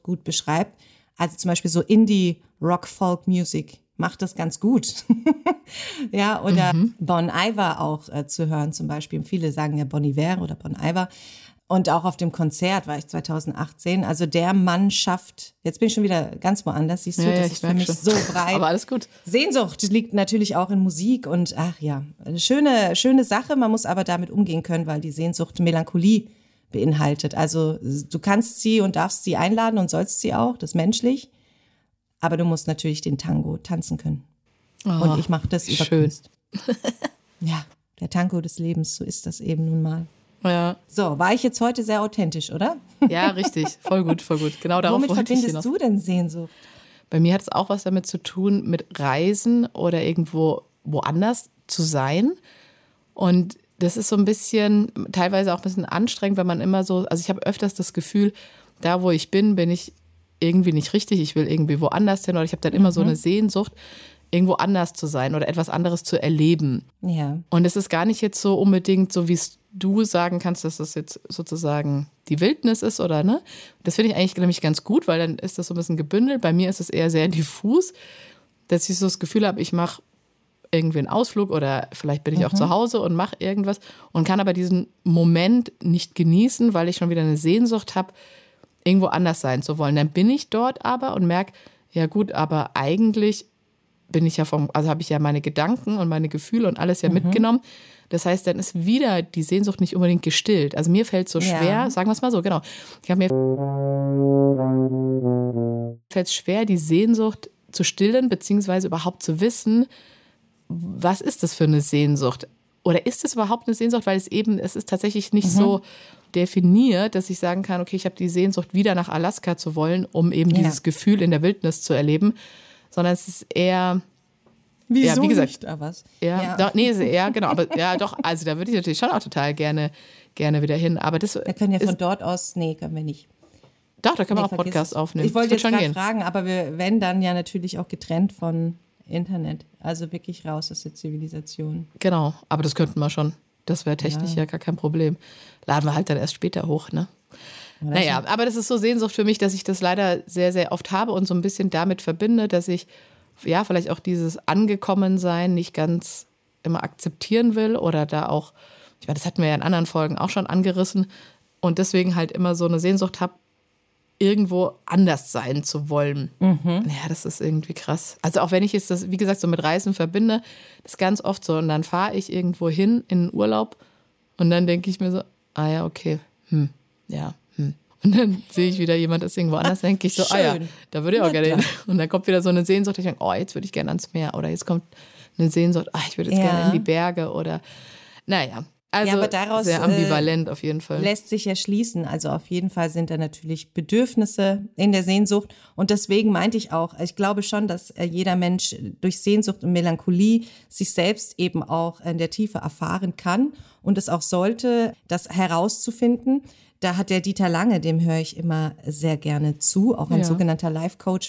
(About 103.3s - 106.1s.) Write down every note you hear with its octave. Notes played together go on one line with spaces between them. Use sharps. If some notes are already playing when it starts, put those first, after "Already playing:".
Already playing: C3
C#3
C3
C3
B2
A#2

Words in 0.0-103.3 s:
gut beschreibt. Also zum Beispiel so Indie Rock Folk Music macht das ganz gut. ja, oder Bon Iver auch äh, zu hören zum Beispiel. Viele sagen ja Bon Iver oder Bon Iver. Und auch auf dem Konzert war ich 2018. Also der Mann schafft, jetzt bin ich schon wieder ganz woanders, siehst du, Ja, ja, das ich ist für mich schon. so breit. Aber alles gut. Sehnsucht liegt natürlich auch in Musik und ach ja, eine schöne, schöne Sache. Man muss aber damit umgehen können, weil die Sehnsucht Melancholie beinhaltet. Also du kannst sie und darfst sie einladen und sollst sie auch, das ist menschlich. Aber du musst natürlich den Tango tanzen können. und ich mache das über Oh, schön. Kunst. Ja, der Tango des Lebens, so ist das eben nun mal. Ja, So, war ich jetzt heute sehr authentisch, oder? ja, richtig. Voll gut, voll gut. Genau darauf Womit wollte ich verbindest hinaus. du denn Sehnsucht? Bei mir hat es auch was damit zu tun, mit Reisen oder irgendwo woanders zu sein. Und das ist so ein bisschen, teilweise auch ein bisschen anstrengend, wenn man immer so, also ich habe öfters das Gefühl, da wo ich bin, bin ich irgendwie nicht richtig. Ich will irgendwie woanders hin oder ich habe dann immer so eine Sehnsucht, irgendwo anders zu sein oder etwas anderes zu erleben. Ja. Und es ist gar nicht jetzt so unbedingt so, wie es du sagen kannst, dass das jetzt sozusagen die Wildnis ist oder ne? Das finde ich eigentlich nämlich ganz gut, weil dann ist das so ein bisschen gebündelt. Bei mir ist es eher sehr diffus, dass ich so das Gefühl habe, ich mache irgendwie einen Ausflug oder vielleicht bin ich auch zu Hause und mache irgendwas und kann aber diesen Moment nicht genießen, weil ich schon wieder eine Sehnsucht habe, irgendwo anders sein zu wollen. Dann bin ich dort aber und merke, ja gut, aber eigentlich bin ich ja vom, also habe ich ja meine Gedanken und meine Gefühle und alles ja mitgenommen. Das heißt, dann ist wieder die Sehnsucht nicht unbedingt gestillt. Also mir fällt so Ja. schwer, sagen wir es mal so, genau. Ich glaube, mir